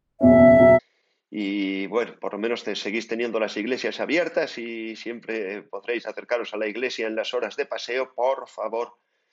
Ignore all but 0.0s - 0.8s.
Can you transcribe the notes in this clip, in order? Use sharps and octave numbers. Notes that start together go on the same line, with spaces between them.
F#1 E2 B2 F#3 C#4 E5
B2 F#3 C#4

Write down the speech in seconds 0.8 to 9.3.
Y bueno, por lo menos seguís teniendo las iglesias abiertas y siempre podréis acercaros a la iglesia en las horas de paseo, por favor,